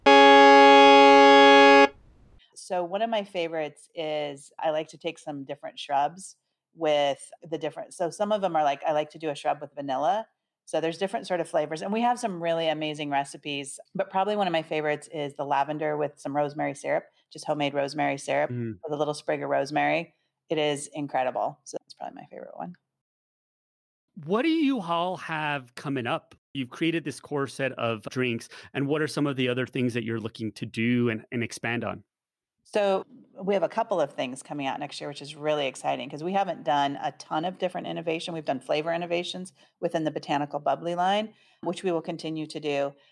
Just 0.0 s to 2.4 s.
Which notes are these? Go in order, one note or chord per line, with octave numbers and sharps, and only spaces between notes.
C#4 G#4